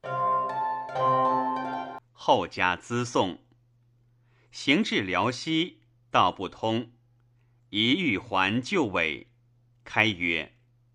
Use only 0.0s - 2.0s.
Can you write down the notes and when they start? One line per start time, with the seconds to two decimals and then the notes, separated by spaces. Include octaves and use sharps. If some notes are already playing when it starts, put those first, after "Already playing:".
0.04 C3 G3 C4 F5
0.49 A5
0.89 F5
0.95 C3 G3 C4 G5
1.25 A5
1.56 G5
1.65 F5
1.73 G5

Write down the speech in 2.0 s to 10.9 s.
后加资送。行至辽西，道不通，一欲还就尾。开曰